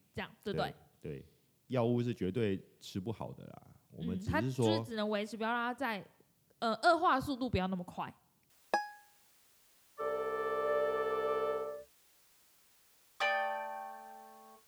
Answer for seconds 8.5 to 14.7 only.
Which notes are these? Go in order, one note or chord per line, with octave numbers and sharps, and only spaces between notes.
G#5
C2 A4 D5
A3 D5 G5 D#6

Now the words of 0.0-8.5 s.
这样对不对？对，药物是绝对吃不好的啦。我们只是说，只能维持，不要让它在呃恶化速度不要那么快，